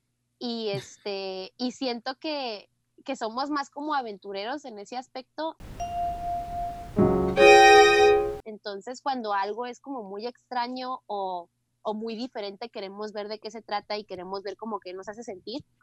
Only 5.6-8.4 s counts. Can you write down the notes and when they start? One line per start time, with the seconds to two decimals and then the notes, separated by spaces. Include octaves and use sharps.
5.80 F5
6.96 C#2 F#3 G#3
7.37 F4 G#4 B4 C#5 G5 D#6 A#6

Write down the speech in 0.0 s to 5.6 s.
Y este, y siento que, que somos más como aventureros en ese aspecto.